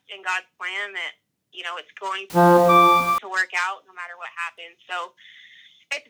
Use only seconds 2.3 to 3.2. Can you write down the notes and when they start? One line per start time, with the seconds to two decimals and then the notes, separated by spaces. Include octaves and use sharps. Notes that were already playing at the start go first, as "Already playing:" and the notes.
2.35 F3
2.69 D6